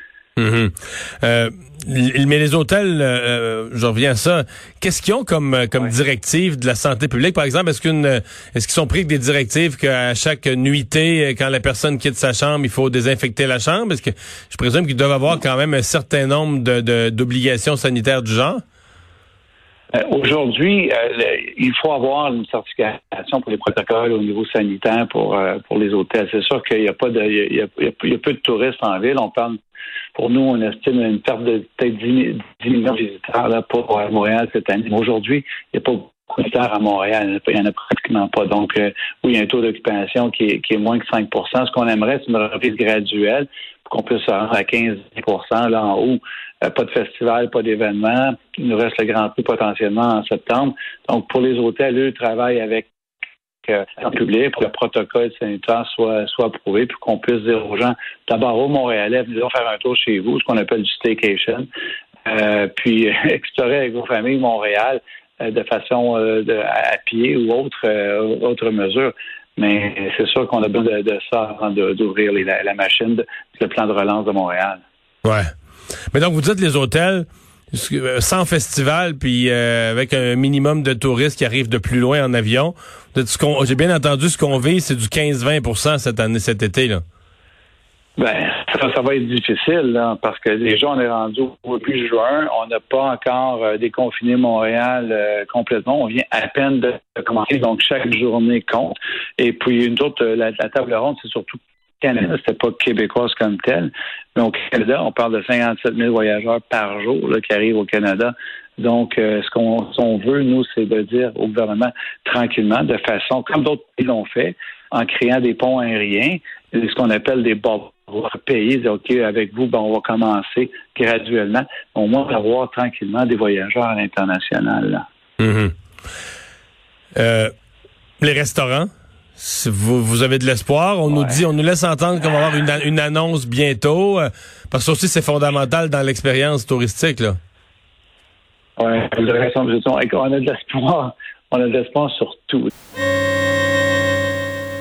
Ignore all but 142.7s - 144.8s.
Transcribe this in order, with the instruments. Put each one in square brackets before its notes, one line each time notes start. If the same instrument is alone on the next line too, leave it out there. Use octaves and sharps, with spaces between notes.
[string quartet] G2 D#3 C#4 C5 C#5 A#6